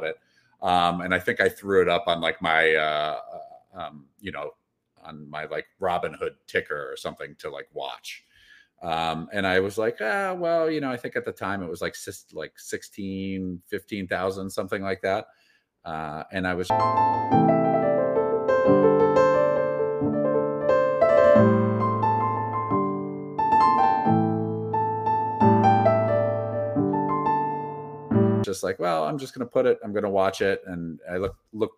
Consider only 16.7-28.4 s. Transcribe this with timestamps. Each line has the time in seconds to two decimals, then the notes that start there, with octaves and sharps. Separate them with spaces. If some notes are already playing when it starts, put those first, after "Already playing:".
Already playing: A2 C5 E5 G5 A5
16.80 C6
16.97 A5
17.13 A5
17.30 C3 E3 A3 G5
17.42 G5
17.48 E5
17.64 G5
17.73 E5
17.82 D5
17.98 C5
18.15 A4
18.32 A4
18.48 C5
18.65 D3 G3 C5
18.83 A4
19.00 A4
19.16 C5
19.34 D5
19.56 C5
19.78 A4
20.01 D3 A3
20.13 D5
20.24 C5
20.34 A4
20.61 D5
20.69 C5
21.01 E5
21.09 D5
21.17 C5
21.24 D5
21.35 A2 G3 C5
21.80 C6
22.03 A5
22.20 C6
22.36 A5
22.53 C6
22.70 D3 G3 C6
23.38 A5
23.52 A5
23.60 C6
23.78 G5
23.83 A5
24.05 A2 E3 A3 G5
24.73 A5
25.06 A5
25.40 A2 G3 A5
25.64 G5
25.85 E5
26.08 D5
26.52 D5
26.76 D3 G3
26.93 A5
27.09 C6
27.26 A5
28.11 A2 G3